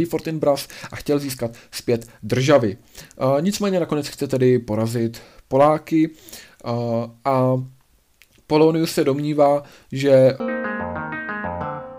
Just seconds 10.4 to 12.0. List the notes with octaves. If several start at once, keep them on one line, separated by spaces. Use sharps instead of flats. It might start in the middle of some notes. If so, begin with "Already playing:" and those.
Already playing: A#3 C4
D#4
G#3
F2
D#3
D#4
G#3
F2
D3 C4